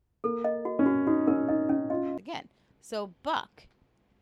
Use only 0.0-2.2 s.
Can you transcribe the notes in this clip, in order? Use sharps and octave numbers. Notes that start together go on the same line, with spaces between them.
A#3 A4
D#5
F#4
C#4
F#4
D#4 F#4
C#4 A#4
D#4 D#5
C#4 D#4
F4 D#5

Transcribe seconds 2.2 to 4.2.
again. So, Buck,